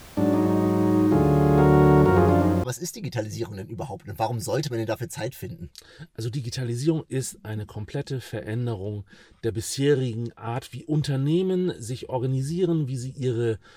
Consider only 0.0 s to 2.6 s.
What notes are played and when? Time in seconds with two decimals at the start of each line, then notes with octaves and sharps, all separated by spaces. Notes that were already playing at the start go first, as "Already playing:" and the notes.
0.17 G#2 F#3 D4
0.33 D#4
0.49 D#4
1.11 D2 D3 F#3 F4 G#4
1.58 F#4 A#4
2.05 F#2 F3 F#4 A#4
2.17 F4 G#4
2.29 D4 F4
2.41 D#4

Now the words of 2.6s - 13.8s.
Was ist Digitalisierung denn überhaupt und warum sollte man denn dafür Zeit finden? Also Digitalisierung ist eine komplette Veränderung der bisherigen Art, wie Unternehmen sich organisieren, wie sie ihre